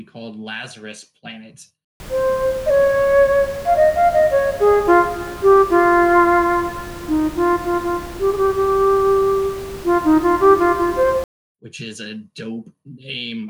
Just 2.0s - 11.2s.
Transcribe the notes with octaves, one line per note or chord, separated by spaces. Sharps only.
C5
D#5
C#5
F5
D#5
F5
D#5
C#5
G#4
F4
G4
F4
D#4
F4
F4
F4
G4
G#4
G4
G4
F4
D#4
F4
G4
F4
F4
C5